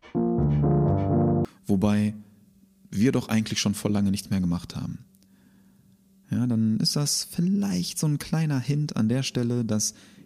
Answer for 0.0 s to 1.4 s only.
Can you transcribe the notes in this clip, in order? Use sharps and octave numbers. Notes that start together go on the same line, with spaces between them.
F3 A#3
D2
D3 F3 G#3
G2
D3 F3 A#3